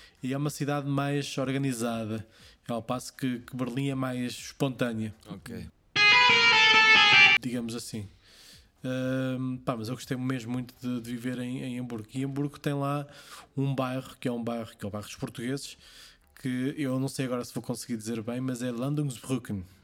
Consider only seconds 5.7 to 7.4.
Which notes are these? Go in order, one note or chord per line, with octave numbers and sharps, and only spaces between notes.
G#4
B4
A#4
A4
A4
G#4
G4